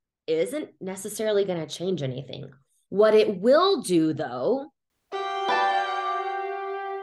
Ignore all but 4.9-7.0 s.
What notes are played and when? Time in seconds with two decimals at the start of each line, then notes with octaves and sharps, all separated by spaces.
5.13 F#4 G4 F5 G5
5.48 B4 D5 A5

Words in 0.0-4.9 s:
isn't necessarily going to change anything. What it will do, though,